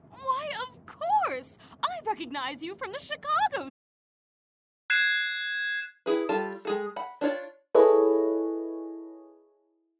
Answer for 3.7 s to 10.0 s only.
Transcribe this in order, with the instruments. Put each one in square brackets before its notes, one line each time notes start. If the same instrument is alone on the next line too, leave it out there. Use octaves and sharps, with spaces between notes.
[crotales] F#6 G#6 C7 E7
[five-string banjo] E4 G#4 B4
G3 F4 A4 A5
G#3 G#4 A4
F#5 B5
D4 F4 C#5 D5
[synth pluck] E4 G#4 A4 B4 C#5 D#5